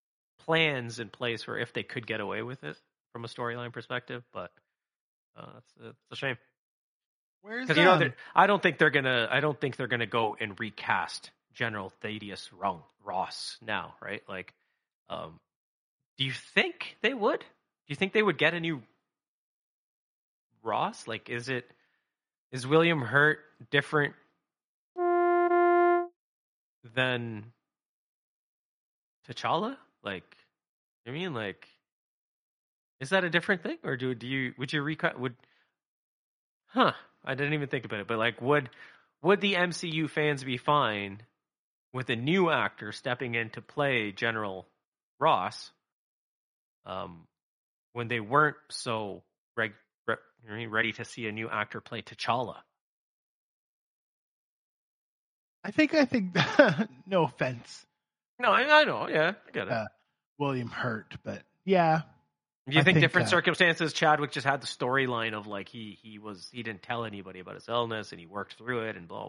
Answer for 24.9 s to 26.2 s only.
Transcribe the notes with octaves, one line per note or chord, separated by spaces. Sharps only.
F4
F4